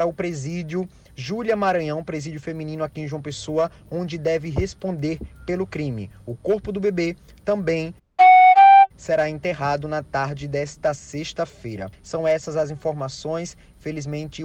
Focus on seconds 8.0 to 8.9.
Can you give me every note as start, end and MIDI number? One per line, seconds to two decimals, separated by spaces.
8.19 8.52 78
8.56 8.82 79